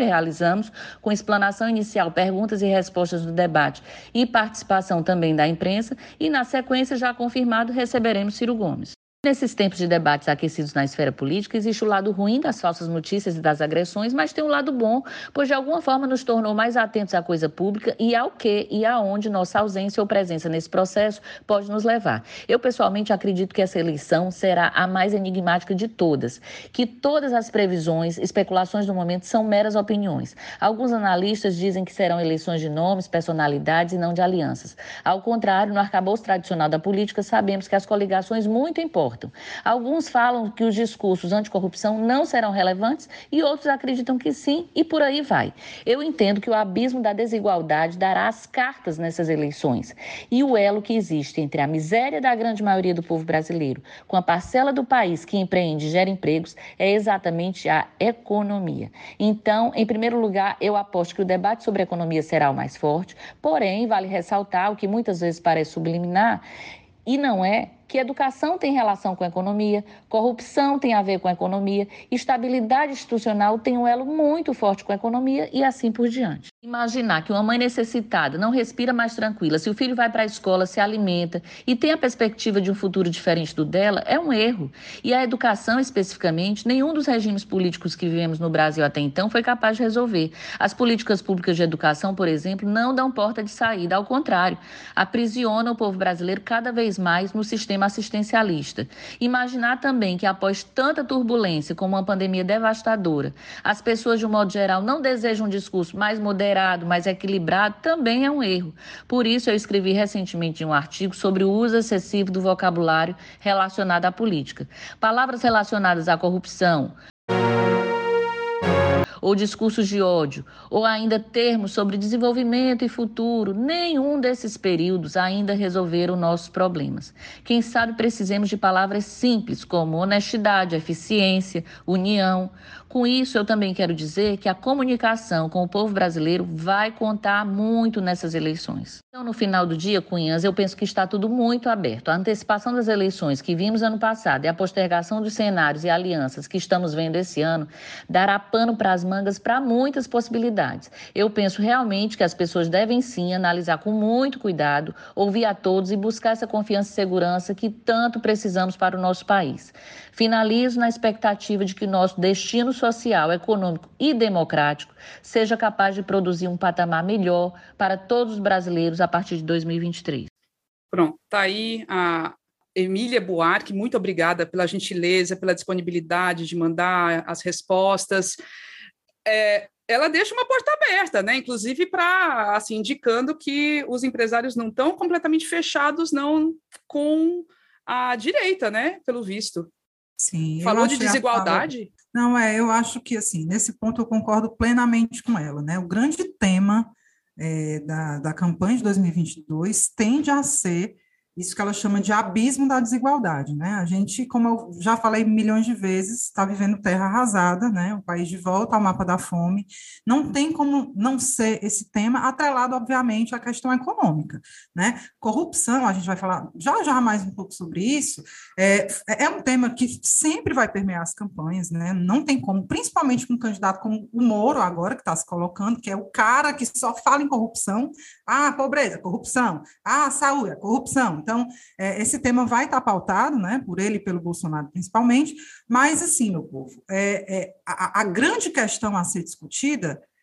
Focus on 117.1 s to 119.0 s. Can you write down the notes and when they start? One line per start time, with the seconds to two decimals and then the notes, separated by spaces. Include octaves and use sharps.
117.28 A#2 F#3 A#4
118.61 F#2 C#3 F3 C#5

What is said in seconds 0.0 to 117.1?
realizamos, com explanação inicial, perguntas e respostas do debate e participação também da imprensa, e na sequência, já confirmado, receberemos Ciro Gomes. Nesses tempos de debates aquecidos na esfera política, existe o lado ruim das falsas notícias e das agressões, mas tem um lado bom, pois de alguma forma nos tornou mais atentos à coisa pública e ao que e aonde nossa ausência ou presença nesse processo pode nos levar. Eu, pessoalmente, acredito que essa eleição será a mais enigmática de todas, que todas as previsões, especulações do momento são meras opiniões. Alguns analistas dizem que serão eleições de nomes, personalidades e não de alianças. Ao contrário, no arcabouço tradicional da política, sabemos que as coligações muito importam importam. Alguns falam que os discursos anticorrupção não serão relevantes e outros acreditam que sim, e por aí vai. Eu entendo que o abismo da desigualdade dará as cartas nessas eleições. E o elo que existe entre a miséria da grande maioria do povo brasileiro com a parcela do país que empreende e gera empregos é exatamente a economia. Então, em primeiro lugar, eu aposto que o debate sobre economia será o mais forte, porém, vale ressaltar o que muitas vezes parece subliminar, e não é que educação tem relação com a economia, corrupção tem a ver com a economia, estabilidade institucional tem um elo muito forte com a economia e assim por diante. Imaginar que uma mãe necessitada não respira mais tranquila se o filho vai para a escola, se alimenta e tem a perspectiva de um futuro diferente do dela é um erro. E a educação, especificamente, nenhum dos regimes políticos que vivemos no Brasil até então foi capaz de resolver. As políticas públicas de educação, por exemplo, não dão porta de saída, ao contrário, aprisionam o povo brasileiro cada vez mais no sistema assistencialista. Imaginar também que após tanta turbulência como uma pandemia devastadora, as pessoas, de um modo geral, não desejam um discurso mais moderado, mais equilibrado, também é um erro. Por isso, eu escrevi recentemente um artigo sobre o uso excessivo do vocabulário relacionado à política. Palavras relacionadas à corrupção,